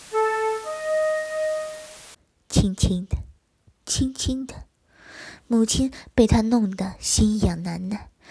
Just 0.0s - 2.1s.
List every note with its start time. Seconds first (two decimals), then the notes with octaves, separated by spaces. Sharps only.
0.13 A4
0.66 D#5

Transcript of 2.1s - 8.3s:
轻轻的，轻轻的，母亲被他弄得心痒难耐，